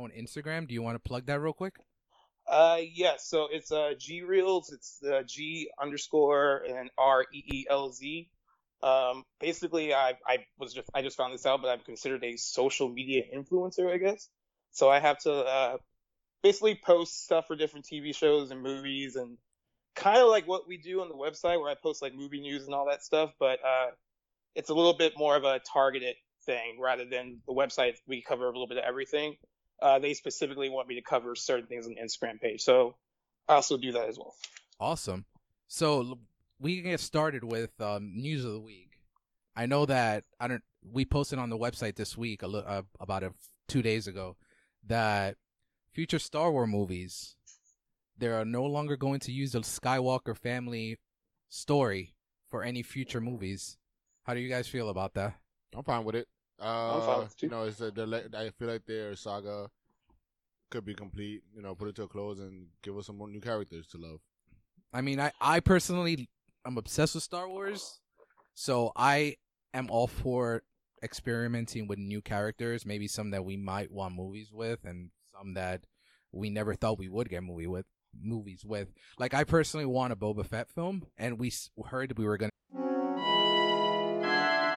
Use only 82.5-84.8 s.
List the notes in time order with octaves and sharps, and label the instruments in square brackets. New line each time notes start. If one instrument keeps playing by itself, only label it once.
[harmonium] F#3 C4 C#4
[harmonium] E3 G#3 F4 [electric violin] B5
[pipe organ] D4 E5 G#6 [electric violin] F#5 C6